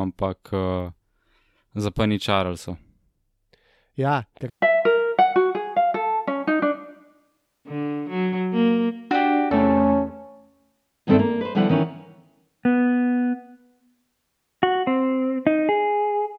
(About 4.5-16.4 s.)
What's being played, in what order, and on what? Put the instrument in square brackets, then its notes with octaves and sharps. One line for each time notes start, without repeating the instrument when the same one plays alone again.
[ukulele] E5
A#4
F#5
F#4
G#4
F5
A4
C#4
D#4
D4
[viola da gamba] D3
F#3
A#3
[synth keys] D4 D5 [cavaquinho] F#4 G4
[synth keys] E2 C3 A3 [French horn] C#4 [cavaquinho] A4
[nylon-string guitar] E2 G2 D#3 C4 A4 E5
A#3
B4 C5
D3 F3 G3 B3 E4 F#5
D#3 E3 C#4
[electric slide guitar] B3
F#4
C4
D#4
G#4